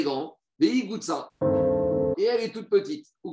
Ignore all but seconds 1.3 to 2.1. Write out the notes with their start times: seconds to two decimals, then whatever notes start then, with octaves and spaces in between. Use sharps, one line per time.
1.41 G2 D#3 A3 C4 C5
1.91 D#3 A3 C4